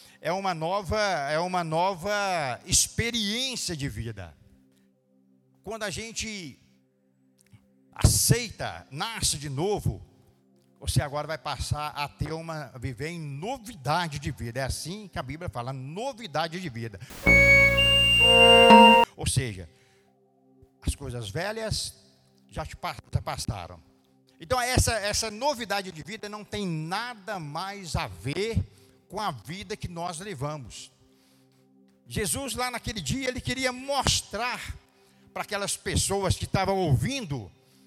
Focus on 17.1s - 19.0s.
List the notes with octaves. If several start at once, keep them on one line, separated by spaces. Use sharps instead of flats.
A#1 C#5 C#7
F7
A#3 C5
A3 A#5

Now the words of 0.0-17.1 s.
é uma nova, é uma nova experiência de vida. Quando a gente aceita, nasce de novo, você agora vai passar a ter uma viver em novidade de vida. É assim que a Bíblia fala, novidade de vida.